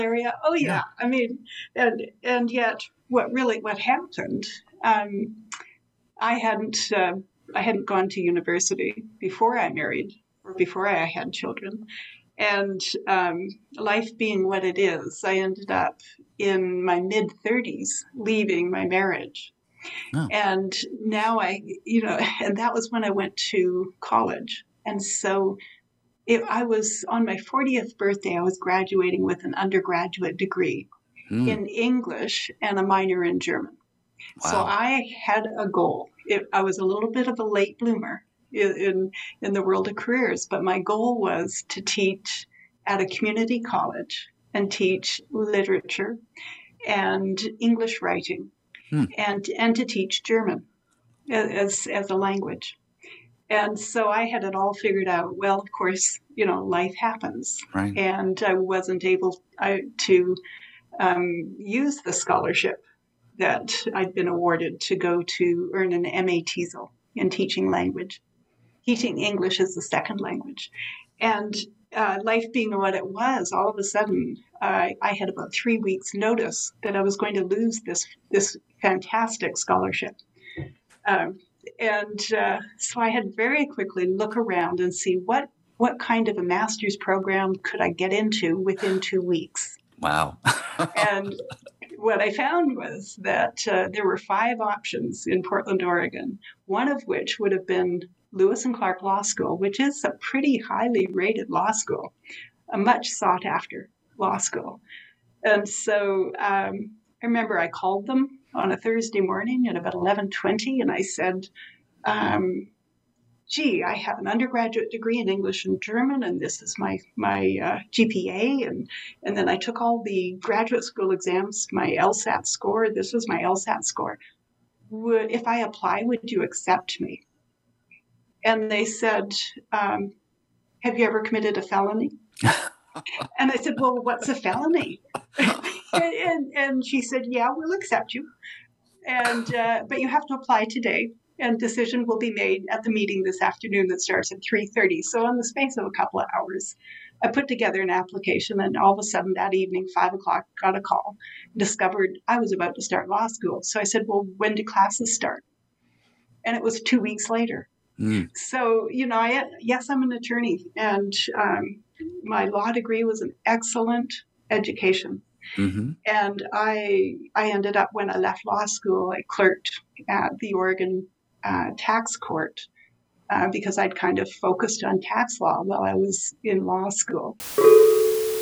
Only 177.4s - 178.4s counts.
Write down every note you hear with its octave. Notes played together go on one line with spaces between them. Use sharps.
F#4 G#4 A4